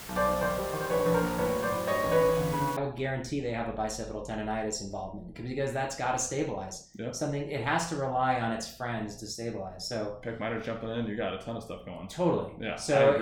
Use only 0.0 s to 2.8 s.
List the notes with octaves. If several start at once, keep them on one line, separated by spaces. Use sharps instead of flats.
B1
C5 D5
B1
D#3 C5 D5
G3
D#3
C5
A#1 B4 C#5
A#1 B4
A#4 C5
A#2
A2 B4 C#5
F#3
C5 D5
A2
G2 C#5 D#5
A1
B4 C#5
A1
G1
C#3